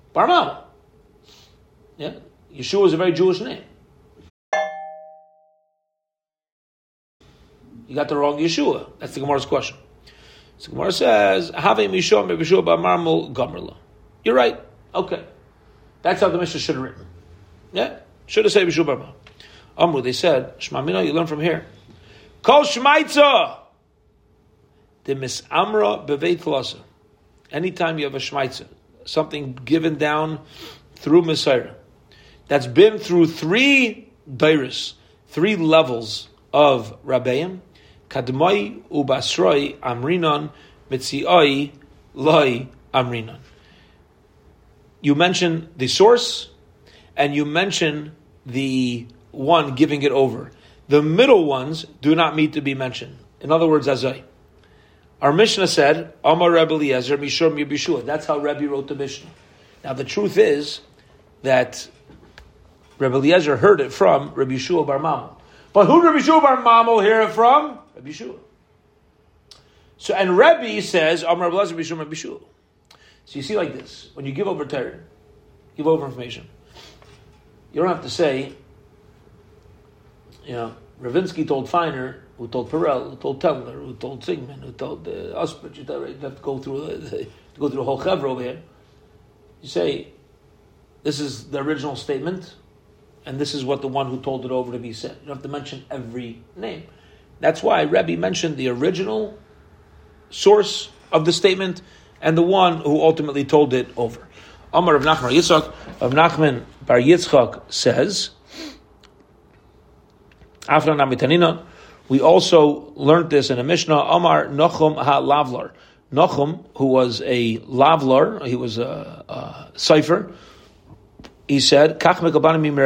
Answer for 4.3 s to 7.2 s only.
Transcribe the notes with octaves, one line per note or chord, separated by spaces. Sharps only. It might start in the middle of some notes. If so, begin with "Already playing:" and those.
D#5 G5 C#6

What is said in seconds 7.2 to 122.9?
You got the wrong Yeshua. That's the Gemara's question. So Gemara says, "Have Yeshua Bar Gomerla." You're right. Okay. That's how the Mishnah should have written. Yeah? Should have said Bishul Barma. Amru, they said, Shmamina, you learn from here. Kol Shmaitza! The Misamra Beveit Lasa. Anytime you have a Shmaitza, something given down through Messiah, that's been through three dairis, three levels of Rabbeim, Kadmai Ubasroi Amrinon Mitzioi Loi Amrinon you mention the source and you mention the one giving it over. The middle ones do not need to be mentioned. In other words, Azai. Our Mishnah said, Amar Rebbe Eliezer. That's how Rebbe wrote the Mishnah. Now the truth is that Rebbe Eliezer heard it from Rebbe Yeshua Bar Mamel. But who did Rebbe Yeshua Bar Mamel hear it from? Yeshua. So, and Rebbe says, Amar Rebbe Eliezer, Mishur Yibishua. So you see like this, when you give over Torah, give over information, you don't have to say, you know, Ravinsky told Feiner, who told Perel, who told Tendler, who told Sigmund, who told uh, Usbridge, you have to go through, uh, to go through the whole chevra over here. You say, this is the original statement, and this is what the one who told it over to be said. You don't have to mention every name. That's why Rebbe mentioned the original source of the statement and the one who ultimately told it over. Amar of Nachman Yitzchak of Nachman Bar Yitzchak says, Afran Amitanina, we also learned this in a Mishnah, Amar Nochum Ha-Lavlar. Nochum, who was a Lavlar, he was a, a cipher, he said, Kach